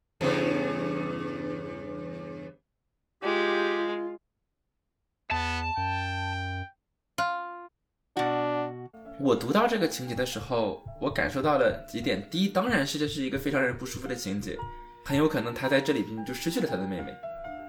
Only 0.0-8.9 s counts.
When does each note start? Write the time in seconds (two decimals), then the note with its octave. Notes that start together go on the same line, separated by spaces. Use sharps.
0.21 E2 G2 C#3
3.23 G#3 F4 G4
5.31 E2 B3 A5
5.77 F#2 G5
7.18 F4
8.17 B2 D4 F#4